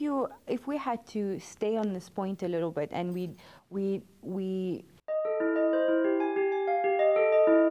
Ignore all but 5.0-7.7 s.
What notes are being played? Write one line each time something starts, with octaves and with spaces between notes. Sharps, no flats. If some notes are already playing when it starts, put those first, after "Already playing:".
D#5
A4
E4
D#5
C5
E4
G4
G#5
G4
G#5
F5
G4
D#5
A4
D#5
E4